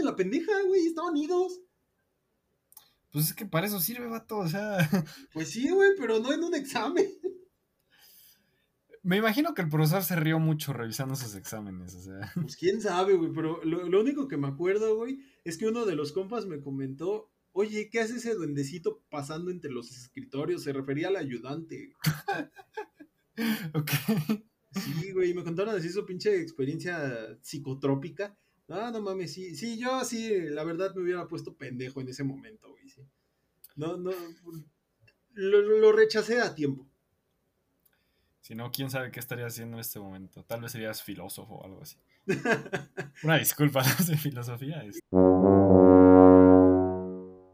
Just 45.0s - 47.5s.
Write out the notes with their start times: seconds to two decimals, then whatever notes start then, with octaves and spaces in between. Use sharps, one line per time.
45.13 F#2
45.40 G2
45.69 F#2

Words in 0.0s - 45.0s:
en la pendeja, güey, estaban idos. Pues es que para eso sirve, vato, o sea... Pues sí, güey, pero no en un examen. Me imagino que el profesor se rió mucho revisando esos exámenes, o sea... Pues quién sabe, güey, pero lo, lo único que me acuerdo, güey, es que uno de los compas me comentó, oye, ¿qué hace ese duendecito pasando entre los escritorios? Se refería al ayudante. Ok. Sí, güey, me contaron así su pinche experiencia psicotrópica. Ah, no mames, sí, sí, yo sí, la verdad me hubiera puesto pendejo en ese momento, güey, sí. No, no, lo, lo rechacé a tiempo. Si no, quién sabe qué estaría haciendo en este momento. Tal vez serías filósofo o algo así. Una disculpa, no sé, filosofía. Es...